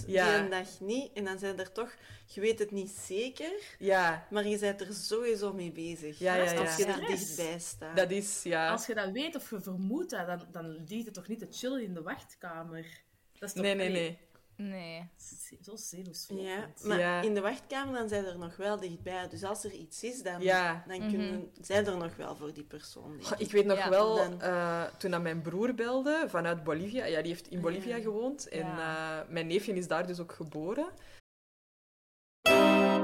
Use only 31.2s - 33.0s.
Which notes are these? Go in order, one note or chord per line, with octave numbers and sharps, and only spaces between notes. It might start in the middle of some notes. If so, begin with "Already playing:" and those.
G3 C4 D#4 E5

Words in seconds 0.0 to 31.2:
Ja. Die een dag niet. En dan zijn er toch, je weet het niet zeker, Ja, maar je bent er sowieso mee bezig. Ja, ja, ja. Als je er dichtbij staat. dat is, ja. Als je dat weet of je vermoedt dat, dan, dan ligt het toch niet te chillen in de wachtkamer? Dat is toch, Nee, nee, nee. Nee. Zo zenuwsvol. Ja, maar Ja. in de wachtkamer dan zijn er nog wel dichtbij. Dus als er iets is, dan, Ja. dan kunnen, zijn er nog wel voor die persoon. ik. Ik weet nog Ja. wel, Dan- eh, toen dat mijn broer belde vanuit Bolivia. Ja, die heeft in Bolivia Ja. gewoond. En Ja. eh, mijn neefje is daar dus ook geboren.